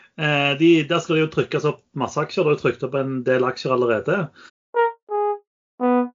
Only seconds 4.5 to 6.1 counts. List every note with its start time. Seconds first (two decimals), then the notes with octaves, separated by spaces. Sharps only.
4.75 A#4
5.10 G#4
5.81 B3